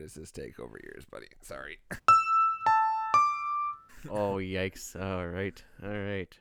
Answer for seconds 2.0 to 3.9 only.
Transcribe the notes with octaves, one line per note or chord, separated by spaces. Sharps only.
E6
A5
D6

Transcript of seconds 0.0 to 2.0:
his take over yours, buddy. Sorry.